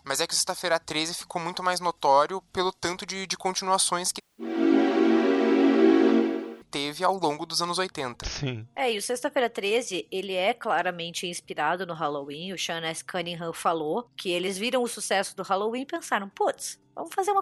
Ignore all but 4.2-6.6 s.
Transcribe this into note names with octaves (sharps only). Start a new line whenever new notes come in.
A#3 C#4 E4 F#4 G4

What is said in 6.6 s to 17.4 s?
teve ao longo dos anos 80. Sim. É, e o Sexta-feira 13, ele é claramente inspirado no Halloween. O Sean S. Cunningham falou que eles viram o sucesso do Halloween e pensaram, putz, vamos fazer uma